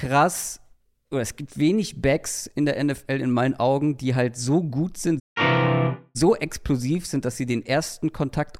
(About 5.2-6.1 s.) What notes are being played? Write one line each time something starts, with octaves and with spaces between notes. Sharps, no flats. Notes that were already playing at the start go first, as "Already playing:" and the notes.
C3 E3 F3 D4 F#4 A#4